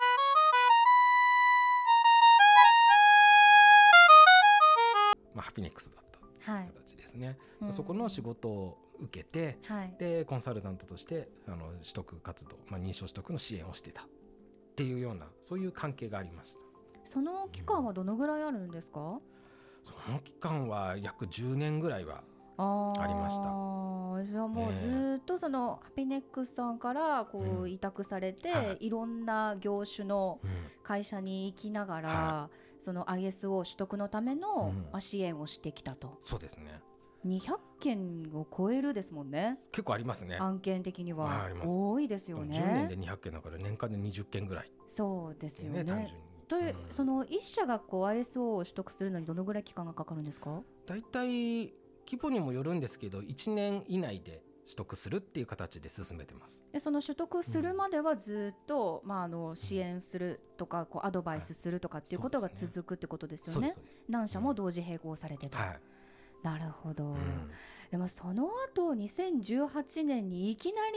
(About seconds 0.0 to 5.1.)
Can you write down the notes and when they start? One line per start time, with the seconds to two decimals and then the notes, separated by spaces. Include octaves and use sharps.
0.01 B4
0.17 C#5
0.35 D#5
0.52 B4
0.69 A#5
0.85 B5
1.87 A#5
2.04 A#5
2.21 A#5
2.39 G#5
2.57 B5
2.64 A#5
2.90 G#5
3.93 F5
4.09 D#5
4.26 F#5
4.43 G#5
4.61 D#5
4.77 A#4
4.94 G#4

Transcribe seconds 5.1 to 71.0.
まあ、ハピネックスだった形ですね。はい、そこの仕事を受けて、はい、でコンサルタントとしてあの取得活動、まあ、認証取得の支援をしてたっていうようなそういう関係がありました。その期間はどのぐらいあるんですか、うん、その期間は約10年ぐらいは ありました。じゃあもうずっとそのハピネックスさんからこう委託されて、うん。はい、いろんな業種の 会社に行きながら、はい、その ISO 取得のための支援をしてきたと、そうですね。200件を超えるですもんね。結構ありますね。案件的には。多いですよね。10年で200件だから年間で20件ぐらい。そうですよね単純にという、うん、その一社がこう ISO を取得するのにどのぐらい期間がかかるんですか？大体 規模にもよるんですけど1年以内で取得するっていう形で進めてます。でその取得するまではずっと、うん、まあ、あの支援するとか、こうアドバイスするとかっていうことが続くってことですよね。はい、何社も同時並行されてと、はいなるほど、うん、でもその後2018年にいきな